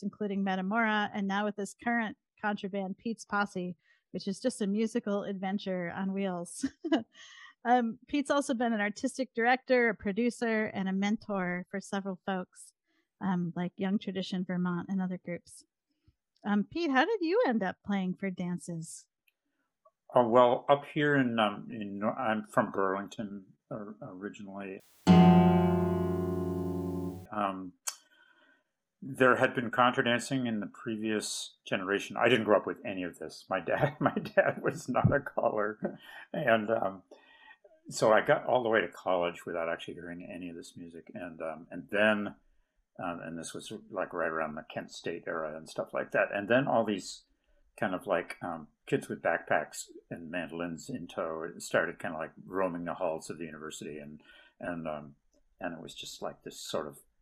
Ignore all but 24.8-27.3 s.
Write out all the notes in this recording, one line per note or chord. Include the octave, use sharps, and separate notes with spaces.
F#2 F3 G#3